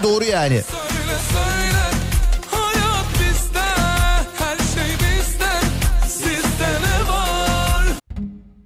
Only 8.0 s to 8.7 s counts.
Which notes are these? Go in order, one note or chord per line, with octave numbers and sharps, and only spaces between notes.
B3
G#3
D4